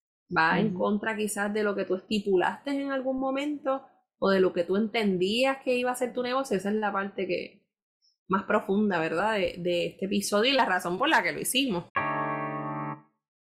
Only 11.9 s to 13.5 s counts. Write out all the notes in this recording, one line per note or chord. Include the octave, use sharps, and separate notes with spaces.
D3 A3 D#4 G4 C#5